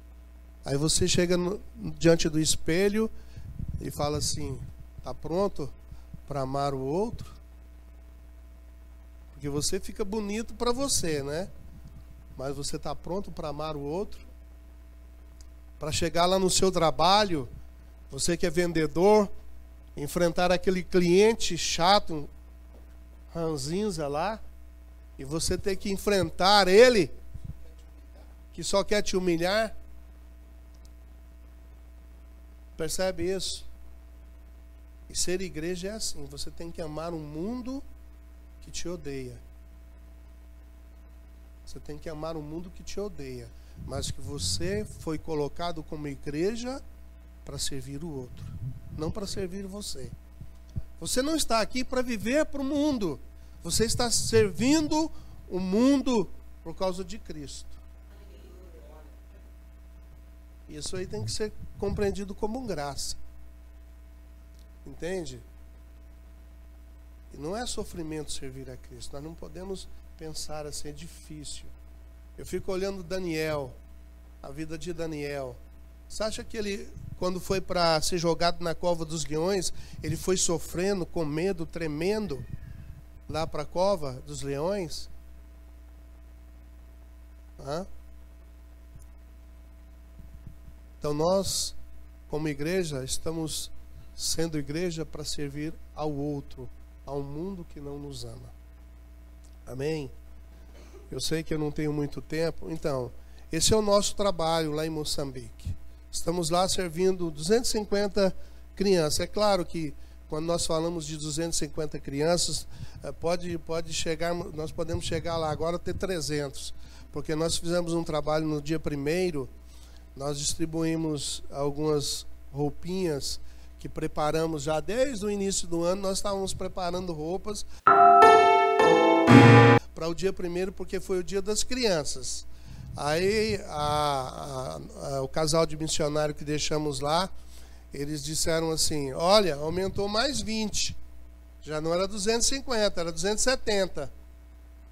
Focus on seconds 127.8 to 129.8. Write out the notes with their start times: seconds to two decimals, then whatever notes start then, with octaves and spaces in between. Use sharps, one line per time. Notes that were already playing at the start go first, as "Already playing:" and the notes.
127.87 G4 F5 E6
128.22 A4
128.79 E3 A4 C5
129.27 E2 A#2 C#3